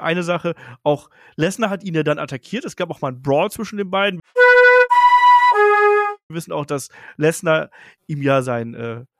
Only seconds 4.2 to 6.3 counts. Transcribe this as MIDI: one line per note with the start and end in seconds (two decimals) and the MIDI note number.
4.35 4.82 71
4.88 5.49 83
5.53 6.08 68